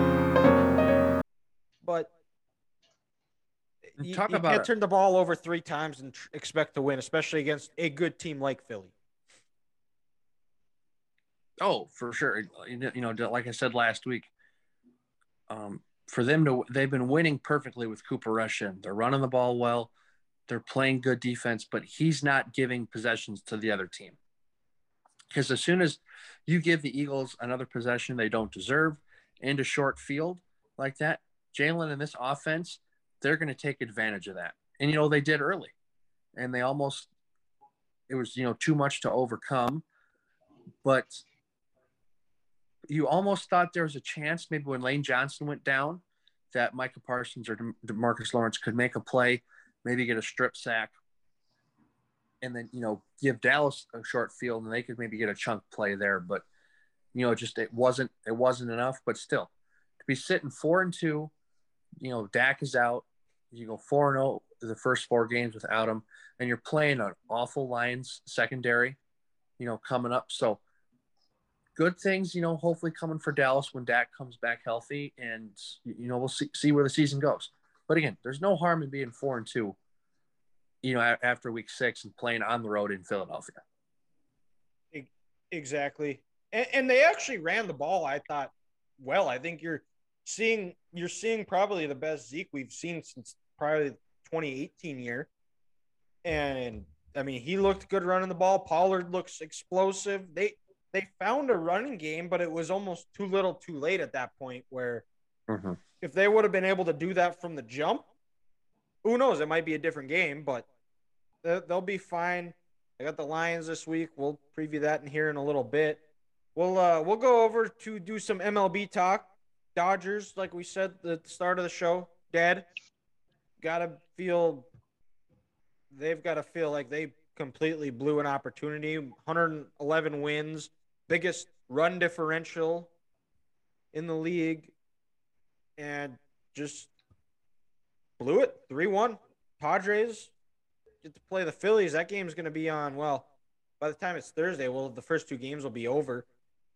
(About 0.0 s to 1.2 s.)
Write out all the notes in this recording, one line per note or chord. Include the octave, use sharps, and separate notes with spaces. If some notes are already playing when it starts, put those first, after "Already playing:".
Already playing: F2 C#3 F3 C4 C5
C5
F2 C3 F#3 A#3 C#5
D#5
C#5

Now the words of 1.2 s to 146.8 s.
But you, Talk you about can't it. turn the ball over three times and tr- expect to win, especially against a good team like Philly. Oh, for sure. You know, like I said last week, um, for them to they've been winning perfectly with Cooper Rush in. They're running the ball well. They're playing good defense, but he's not giving possessions to the other team. Because as soon as you give the Eagles another possession they don't deserve a short field like that, Jalen and this offense, they're going to take advantage of that. And you know, they did early. And they almost it was, you know, too much to overcome. But you almost thought there was a chance maybe when Lane Johnson went down that Micah Parsons or Demarcus Lawrence could make a play, maybe get a strip sack, and then you know give Dallas a short field and they could maybe get a chunk play there. But you know, just it wasn't it wasn't enough. But still, to be sitting four and two, you know, Dak is out. You go four and oh the first four games without him, and you're playing an awful Lions secondary, you know, coming up. So good things, you know, hopefully coming for Dallas when Dak comes back healthy, and you know we'll see see where the season goes. But again, there's no harm in being four and two, you know, after week six and playing on the road in Philadelphia. Exactly, and, and they actually ran the ball. I thought, well, I think you're seeing you're seeing probably the best Zeke we've seen since probably 2018 year, and I mean he looked good running the ball. Pollard looks explosive. They they found a running game, but it was almost too little, too late at that point. Where mm-hmm. if they would have been able to do that from the jump, who knows? It might be a different game, but they'll be fine. I got the Lions this week. We'll preview that in here in a little bit. We'll uh, we'll go over to do some MLB talk. Dodgers, like we said at the start of the show, dead. Got to feel. They've got to feel like they completely blew an opportunity. 111 wins, biggest run differential in the league and just blew it 3 1. Padres get to play the Phillies. That game's going to be on, well, by the time it's Thursday, well, the first two games will be over.